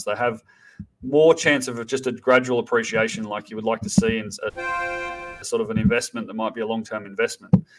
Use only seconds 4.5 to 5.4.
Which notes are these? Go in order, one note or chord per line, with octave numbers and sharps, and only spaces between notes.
F4 C5 G5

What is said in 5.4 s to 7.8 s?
sort of an investment that might be a long-term investment.